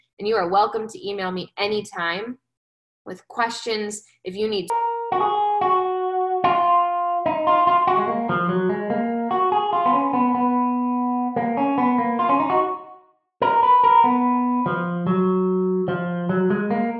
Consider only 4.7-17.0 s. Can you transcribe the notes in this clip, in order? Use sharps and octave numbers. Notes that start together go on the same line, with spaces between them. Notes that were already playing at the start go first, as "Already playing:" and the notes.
Already playing: A#4
F#4
G#4
F#4
F4
D#4
F4
F4
F#4
G#3
A#3
F3
F#3
G#3
A#3
F#4
G#4
F4
B3
C#4
B3
B3
A#3
C#4
B3
A#3
F4
C#4
D#4
F#4
A#4
B4
A#4
B3
F3
F#3
F3
F#3
G#3
A#3